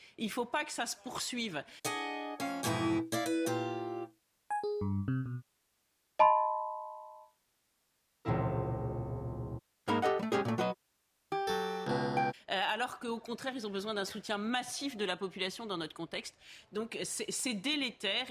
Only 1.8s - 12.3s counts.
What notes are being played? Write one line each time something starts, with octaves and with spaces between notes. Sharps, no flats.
D4 G#4 D#5 F#5
F2 C#4 F5
F2 G#2 B2 E3 D#4 E4
E4 D5 F5
B4
A#2 F4 G4
G#5
G#4
G2
C3
B2
D#5 A5 B5 C6
E1 C#2 A#2 C4 E4 A#4
G#2 G#3 A#3 D#4 A#4 B5
G4 A4 D#5 F#5
G3 A3
G#3 C#4 G4 G#4
A#2 A3
F#3 F#4 B4 D#5
G4
F#3 A4
C#2 B2
G5